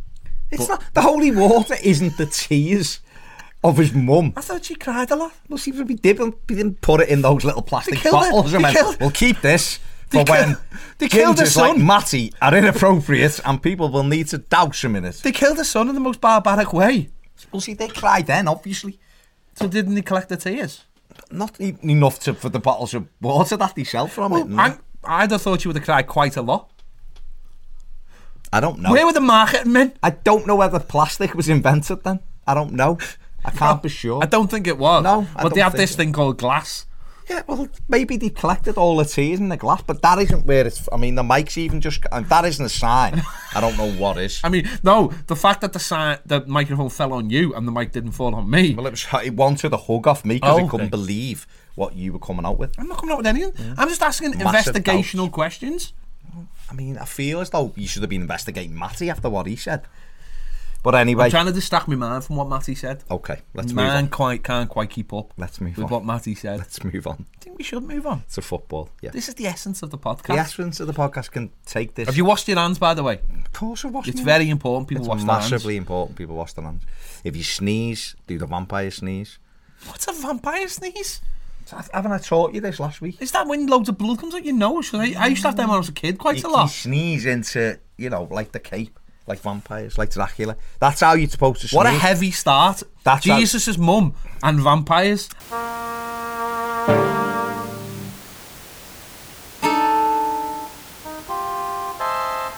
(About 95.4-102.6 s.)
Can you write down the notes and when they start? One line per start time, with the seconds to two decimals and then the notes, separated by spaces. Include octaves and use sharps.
95.52 A#3
96.88 A2 D3 G3
99.62 D4 D#4 A4
101.05 D#4
101.29 F4 G4
102.00 C5 D#5 E5 G#5 A5 C6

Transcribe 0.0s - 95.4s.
It's not the holy water. Isn't the tears of his mum? I thought she cried a lot. Well, see, if we didn't, we didn't put it in those little plastic bottles. They and killed- we'll keep this for when they killed the gingers like son. Matty are inappropriate and people will need to douse him in it. They killed her son in the most barbaric way. Well, see, they cried then, obviously. So didn't they collect the tears? Not e- enough to for the bottles of water that they sell from it. I, I'd have thought you would have cried quite a lot. I don't know. Where were the marketing men? I don't know whether plastic was invented then. I don't know. I can't be sure. I don't think it was. No, I but they had this it- thing called glass. Yeah, well, maybe they collected all the tears in the glass, but that isn't where it's. I mean, the mic's even just. And that isn't a sign. I don't know what is. I mean, no, the fact that the si- the microphone fell on you and the mic didn't fall on me. Well, it was. It wanted a hug off me because Oh, it couldn't okay. believe what you were coming out with. I'm not coming out with anything. Mm. I'm just asking Massive investigational doubts. questions. I mean, I feel as though you should have been investigating Matty after what he said. But anyway, I'm trying to distract my mind from what Matty said. okay, let's move Man on. quite can't quite keep up Let's move with on. what Matty said. Let's move on. I think we should move on. It's a football. Yeah. This is the essence of the podcast. the essence of the podcast can take this. Have you washed your hands, by the way? Of course, I've washed It's very important people It's wash their massively hands. important. People wash their hands. If you sneeze, do the vampire sneeze. What's a vampire sneeze? Haven't I taught you this last week? Is that when loads of blood comes out your nose? I, I used to have them when I was a kid quite you, a you lot. sneeze into, you know, like the cape. Like vampires, like Dracula. That's how you're supposed to sneeze. What a heavy start. That's how- Jesus' mum and vampires.